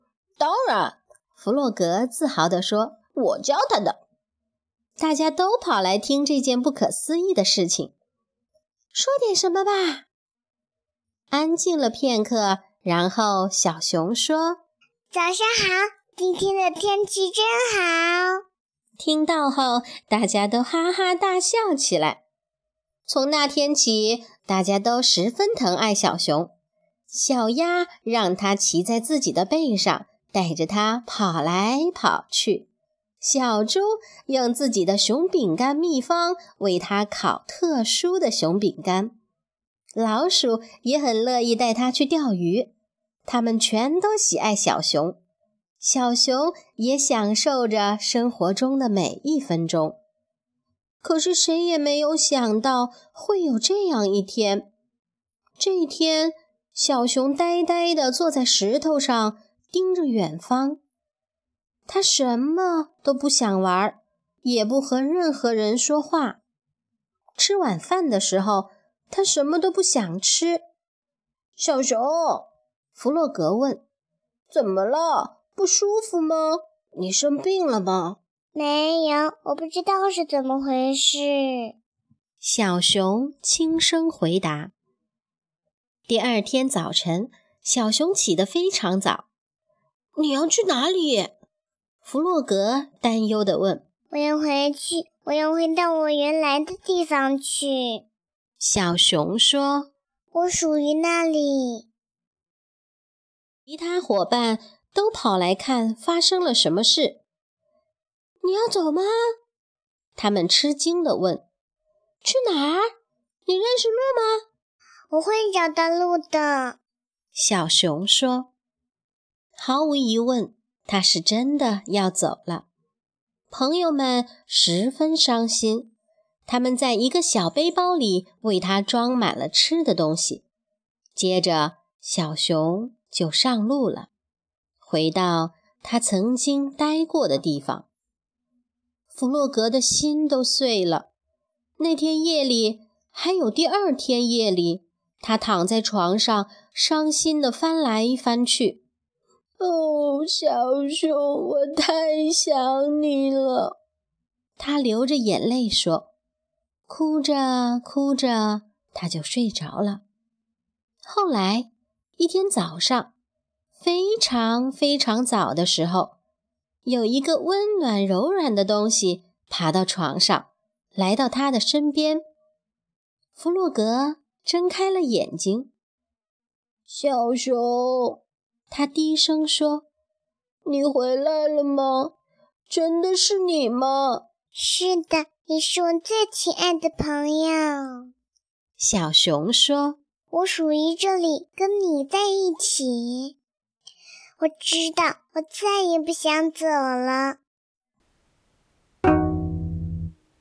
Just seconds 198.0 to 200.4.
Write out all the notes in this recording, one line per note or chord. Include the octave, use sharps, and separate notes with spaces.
F#1 E2 D#4 F#4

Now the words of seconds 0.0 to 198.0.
当然，弗洛格自豪地说：“我教他的。”大家都跑来听这件不可思议的事情。说点什么吧。安静了片刻，然后小熊说：“早上好，今天的天气真好。”听到后，大家都哈哈大笑起来。从那天起，大家都十分疼爱小熊。小鸭让它骑在自己的背上，带着它跑来跑去。小猪用自己的熊饼干秘方为它烤特殊的熊饼干。老鼠也很乐意带它去钓鱼。它们全都喜爱小熊。小熊也享受着生活中的每一分钟，可是谁也没有想到会有这样一天。这一天，小熊呆呆地坐在石头上，盯着远方。他什么都不想玩，也不和任何人说话。吃晚饭的时候，他什么都不想吃。小熊，弗洛格问：“怎么了？”不舒服吗？你生病了吗？没有，我不知道是怎么回事。小熊轻声回答。第二天早晨，小熊起得非常早。你要去哪里？弗洛格担忧地问。我要回去，我要回到我原来的地方去。小熊说：“我属于那里。”其他伙伴都跑来看发生了什么事。你要走吗？他们吃惊地问：“去哪儿？你认识路吗？”我会找到路的。小熊说：“毫无疑问，他是真的要走了。”朋友们十分伤心，他们在一个小背包里为他装满了吃的东西。接着，小熊。就上路了，回到他曾经待过的地方。弗洛格的心都碎了。那天夜里，还有第二天夜里，他躺在床上，伤心地翻来翻去。哦，小熊，我太想你了。他流着眼泪说，哭着哭着，他就睡着了。后来。一天早上，非常非常早的时候，有一个温暖柔软的东西爬到床上，来到他的身边。弗洛格睁开了眼睛。小熊，他低声说：“你回来了吗？真的是你吗？”“是的，你是我最亲爱的朋友。”小熊说。我属于这里，跟你在一起。我知道，我再也不想走了。